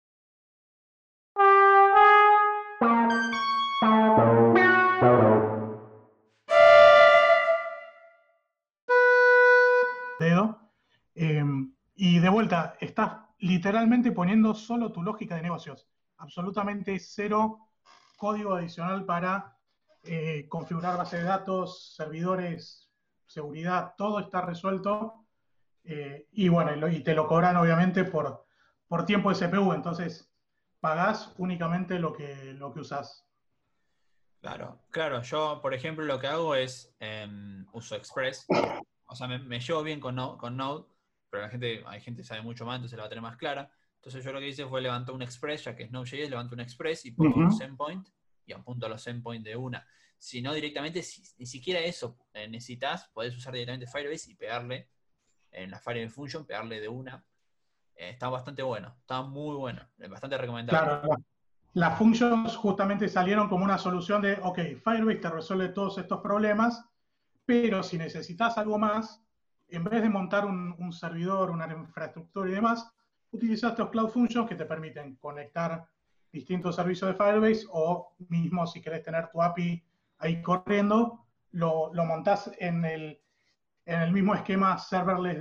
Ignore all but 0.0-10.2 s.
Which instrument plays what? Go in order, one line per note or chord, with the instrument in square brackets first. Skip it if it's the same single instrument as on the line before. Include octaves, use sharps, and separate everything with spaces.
[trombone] G4
G#4
[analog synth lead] A#3
G6
C#6
A3
A#2
F#4
B2
A2
[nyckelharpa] D5 F5 [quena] E5
[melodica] B4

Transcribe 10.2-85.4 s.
dedo. Em, y de vuelta, estás literalmente poniendo solo tu lógica de negocios. Absolutamente cero código adicional para eh, configurar base de datos, servidores, seguridad, todo está resuelto. Eh, y bueno, y te lo cobran obviamente por, por tiempo de CPU, entonces pagás únicamente lo que, lo que usás. Claro, claro. Yo, por ejemplo, lo que hago es em, uso Express. O sea, me, llevo bien con, con Node, pero la gente, hay gente que sabe mucho más, entonces la va a tener más clara. Entonces yo lo que hice fue levantar un Express, ya que es Node.js, levanto un Express y pongo un endpoint y apunto a los endpoints de una. Si no directamente, ni siquiera eso eh, necesitas, podés usar directamente Firebase y pegarle en la Firebase Function, pegarle de una. Eh, está bastante bueno, está muy bueno, bastante recomendable. Claro, las functions justamente salieron como una solución de, ok, Firebase te resuelve todos estos problemas, pero si necesitas algo más, en vez de montar un, servidor, una infraestructura y demás, utilizas estos Cloud Functions que te permiten conectar distintos servicios de Firebase o mismo si querés tener tu API ahí corriendo, lo, lo montás en el, en el mismo esquema serverless